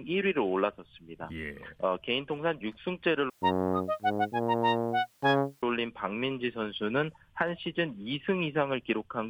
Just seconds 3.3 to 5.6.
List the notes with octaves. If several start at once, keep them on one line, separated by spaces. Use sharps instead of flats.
F#2 A#5
D#6
D#5
G#2 F#5
F#5
A#2 G#5
A#5
A#5
F#5
C#3 G#5